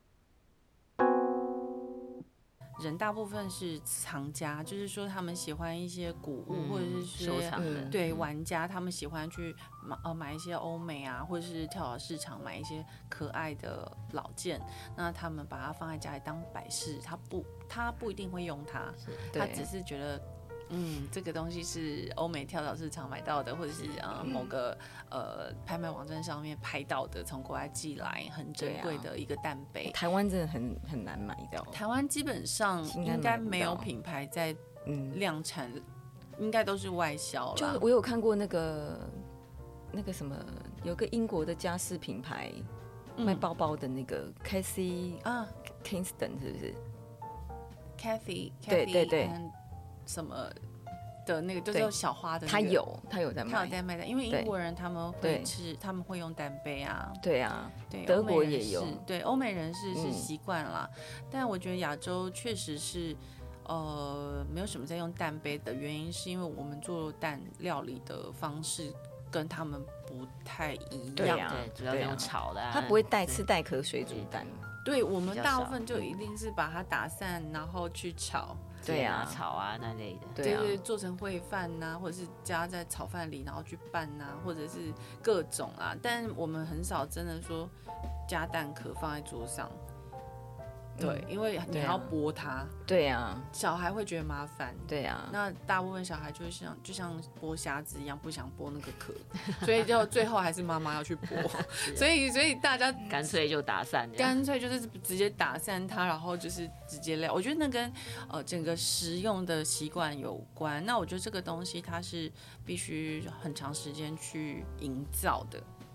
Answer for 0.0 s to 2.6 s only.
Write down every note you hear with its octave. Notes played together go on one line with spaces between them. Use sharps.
B3 C4 F#4 G#5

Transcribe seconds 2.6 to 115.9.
人，大部分是藏家，就是说他们喜欢一些古物，嗯、或者是收藏的，对玩家，他们喜欢去买呃买一些欧美啊，或者是跳蚤市场买一些可爱的老件，那他们把它放在家里当摆饰，他不他不一定会用它，他只是觉得。嗯，这个东西是欧美跳蚤市场买到的，或者是啊某个呃拍卖网站上面拍到的，从国外寄来很珍贵的一个蛋杯。啊、台湾真的很很难买到。台湾基本上应该没有品牌在嗯量产，应该都是外销。就我有看过那个那个什么，有个英国的家饰品牌 卖包包的那个 Cathy 啊 Kingston 是不是？Cathy 对对对。什么的那个就是小花的，他有他有在卖，他有在卖的。因为英国人他们会吃，他们会用蛋杯啊。对啊，对，德国也有。对，欧美人士是习惯了，但我觉得亚洲确实是呃没有什么在用蛋杯的原因，是因为我们做蛋料理的方式跟他们不太一样。对，主要用炒的，他不会带吃带壳水煮蛋。对，我们大部分就一定是把它打散，然后去炒。对啊，炒啊那类的，对对，做成烩饭呐，或者是加在炒饭里，然后去拌呐，或者是各种啊。但我们很少真的说加蛋壳放在桌上。对，因为你还要剥它，对呀，小孩会觉得麻烦，对呀。那大部分小孩就像就像剥虾子一样，不想剥那个壳，所以就最后还是妈妈要去剥。所以所以大家干脆就打散，干脆就是直接打散它，然后就是直接撂。我觉得那跟呃整个食用的习惯有关。那我觉得这个东西它是必须很长时间去营造的。